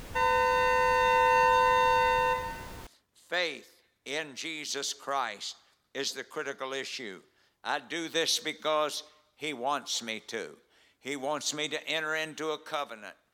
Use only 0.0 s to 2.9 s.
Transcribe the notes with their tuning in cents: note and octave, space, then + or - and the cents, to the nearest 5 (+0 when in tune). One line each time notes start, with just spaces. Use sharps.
B4 +40 A#5 -40